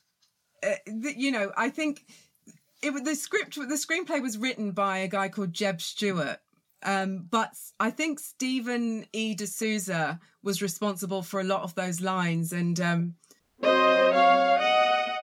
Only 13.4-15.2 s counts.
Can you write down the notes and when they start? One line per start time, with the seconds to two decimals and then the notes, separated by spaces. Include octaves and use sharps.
13.64 F#3 C4 C5 D#5
14.12 C#5 F5
14.60 D#5 F#5